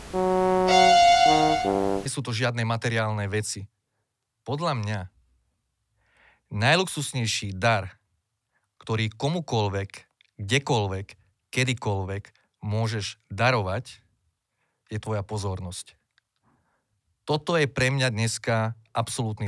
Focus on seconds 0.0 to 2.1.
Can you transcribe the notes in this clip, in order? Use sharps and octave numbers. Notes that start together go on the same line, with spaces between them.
F#3
F5 F#5
D#3
G2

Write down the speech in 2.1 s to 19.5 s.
sú to žiadne materiálne veci. Podľa mňa najluxusnejší dar, ktorý komukolvek, kdekoľvek, kedykoľvek môžeš darovať, je tvoja pozornosť. Toto je pre mňa dneska absolútny